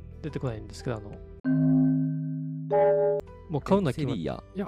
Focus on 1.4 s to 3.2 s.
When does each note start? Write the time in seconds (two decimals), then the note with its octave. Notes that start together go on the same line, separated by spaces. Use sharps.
1.45 D#3 C4
2.71 G#4 D5 G#5